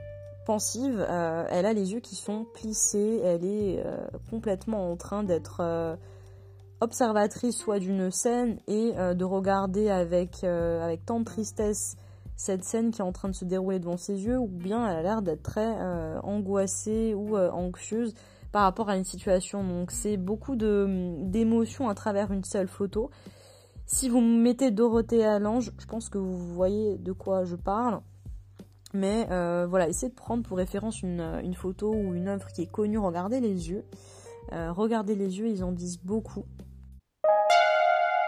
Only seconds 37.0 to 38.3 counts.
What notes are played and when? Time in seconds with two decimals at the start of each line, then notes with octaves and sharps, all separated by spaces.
37.24 D#5 G#5
37.50 F5 F#5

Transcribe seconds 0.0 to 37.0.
pensive, euh, elle a les yeux qui sont plissés, elle est euh, complètement en train d'être euh, observatrice soit d'une scène et de regarder avec, avec tant de tristesse cette scène qui est en train de se dérouler devant ses yeux, ou bien elle a l'air d'être très angoissée ou anxieuse par rapport à une situation. Donc c'est beaucoup d'émotions à travers une seule photo. Si vous mettez Dorothée à l'ange, je pense que vous voyez de quoi je parle. Mais euh, voilà, essayez de prendre pour référence une, photo ou une œuvre qui est connue, regardez les yeux. Euh, regardez les yeux, ils en disent beaucoup.